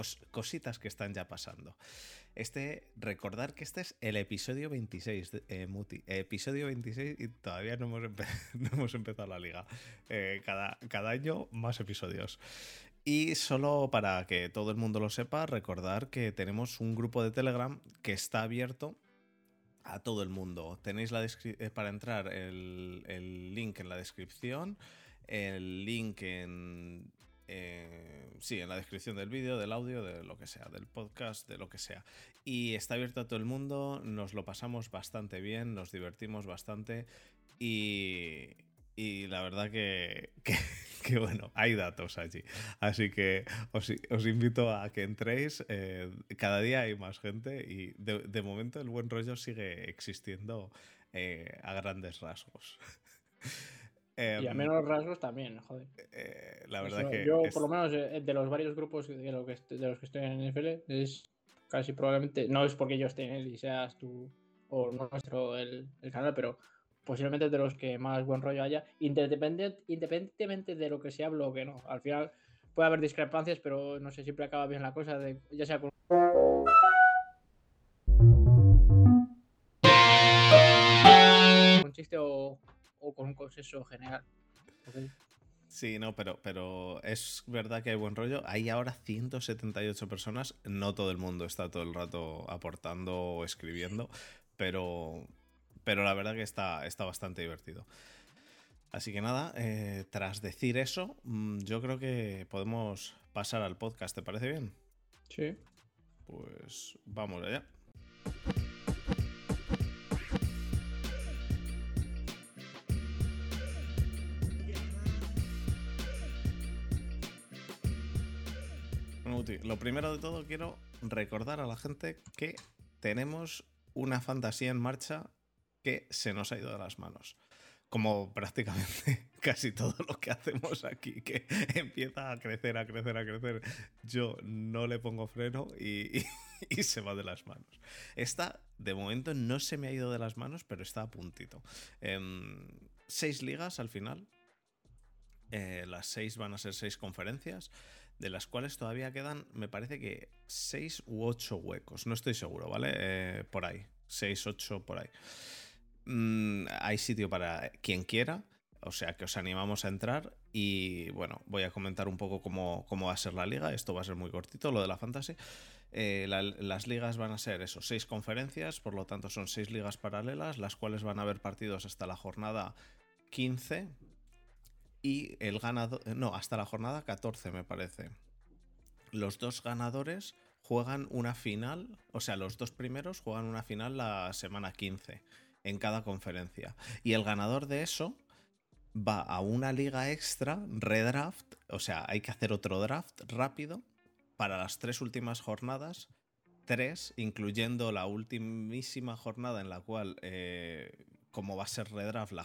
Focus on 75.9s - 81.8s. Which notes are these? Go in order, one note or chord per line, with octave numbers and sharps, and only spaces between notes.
F3
C#2
E6
F#5
G#1
A#2
C#2
B2
G2
F1
G2
B3
A#3 F4 C5
D#5
F#3 G4 A4 F#5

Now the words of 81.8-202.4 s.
un chiste o, con un consenso general. Sí, no, pero, pero es verdad que hay buen rollo. Hay ahora 178 personas, no todo el mundo está todo el rato aportando o escribiendo, pero, pero la verdad que está, está bastante divertido. Así que nada, eh, tras decir eso, mm, yo creo que podemos pasar al podcast, ¿te parece bien? Sí. Pues vamos allá. lo primero de todo quiero recordar a la gente que tenemos una fantasía en marcha que se nos ha ido de las manos como prácticamente casi todo lo que hacemos aquí, que empieza a crecer, a crecer, a crecer. Yo no le pongo freno y, se va de las manos. Esta, de momento, no se me ha ido de las manos, pero está a puntito. Em, seis ligas al final. Eh, las seis van a ser seis conferencias, de las cuales todavía quedan, me parece que seis u ocho huecos. No estoy seguro, ¿vale? Eh, por ahí. Seis, ocho, por ahí. Mm, hay sitio para quien quiera. O sea que os animamos a entrar y bueno, voy a comentar un poco cómo, va a ser la liga. Esto va a ser muy cortito, lo de la fantasy. Eh, las ligas van a ser eso, seis conferencias, por lo tanto son seis ligas paralelas, las cuales van a haber partidos hasta la jornada 15 y el ganador, no, hasta la jornada 14 me parece. Los dos ganadores juegan una final, o sea, los dos primeros juegan una final la semana 15 en cada conferencia. Y el ganador de eso va a una liga extra, redraft, o sea, hay que hacer otro draft rápido para las tres últimas jornadas, tres, incluyendo la ultimísima jornada en la cual, eh, como va a ser redraft, la